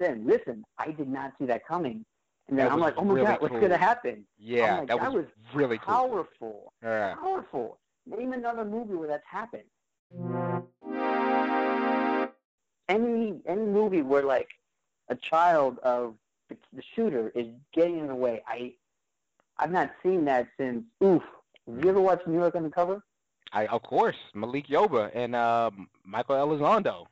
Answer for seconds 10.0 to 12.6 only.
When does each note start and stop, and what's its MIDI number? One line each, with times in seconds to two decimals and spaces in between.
10.13 10.57 47
10.13 10.57 53
10.84 12.23 58
10.84 12.23 60
10.84 12.23 63
10.84 12.23 67